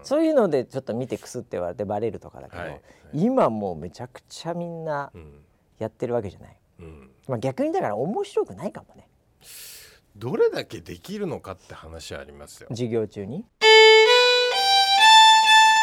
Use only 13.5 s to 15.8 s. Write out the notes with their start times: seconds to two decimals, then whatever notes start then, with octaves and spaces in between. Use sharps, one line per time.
13.62 A4
14.07 B4
14.53 G5
14.99 A5
15.46 A5